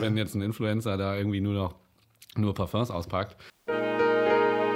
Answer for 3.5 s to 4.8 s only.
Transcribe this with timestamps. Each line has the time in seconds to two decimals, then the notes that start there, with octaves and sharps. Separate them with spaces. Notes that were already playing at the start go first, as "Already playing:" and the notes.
3.68 A#2 G#3 D#4 A#4
3.99 A#4
4.26 G#4
4.30 A#4